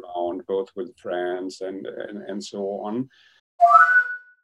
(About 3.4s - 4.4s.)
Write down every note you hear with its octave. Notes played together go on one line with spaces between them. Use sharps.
F5
D6
E6
F#6